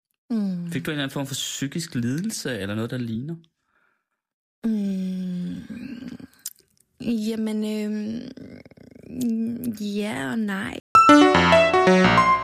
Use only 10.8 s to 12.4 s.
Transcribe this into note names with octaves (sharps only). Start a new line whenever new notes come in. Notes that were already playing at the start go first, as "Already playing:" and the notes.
E6
D4
F#4
F2
E5
F#4
F#3
A#1
C6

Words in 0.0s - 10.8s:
Mm. fik du en eller anden form for psykisk lidelse, eller noget, der ligner? Mm, jamen, øh, ja og nej.